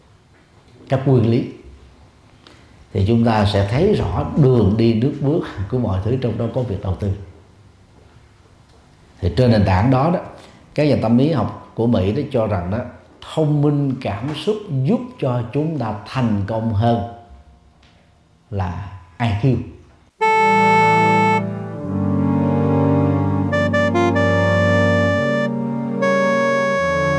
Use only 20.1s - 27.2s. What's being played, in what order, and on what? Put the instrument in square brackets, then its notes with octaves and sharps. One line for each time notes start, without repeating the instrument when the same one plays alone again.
[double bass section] A2 E3 G3 [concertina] A4
[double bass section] G2 D3 G3 A#3 C#4
[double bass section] G2 F3 A#3 C#4 [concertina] D5
[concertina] D5
F4
D5
[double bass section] C#3 G3 A#3
[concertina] C#5
[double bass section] E2 D3 F3